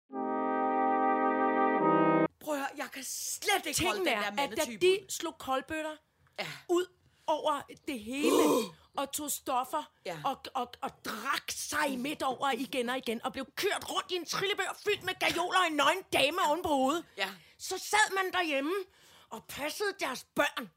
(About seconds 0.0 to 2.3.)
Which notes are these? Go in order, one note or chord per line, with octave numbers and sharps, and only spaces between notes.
A3 C4 D#4 G4
E3 G3 C4 D#4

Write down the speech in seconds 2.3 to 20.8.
Prøv at høre, jeg kan slet ikke holde Tingen den er, der at da mandetype de slog koldbøtter Ja. ud over det hele, og tog stoffer, Ja. og, og, og drak sig midt over igen og igen, og blev kørt rundt i en trillebør fyldt med gajoler og en nøgen dame oven på hovedet, Ja. så sad man derhjemme og passede deres børn.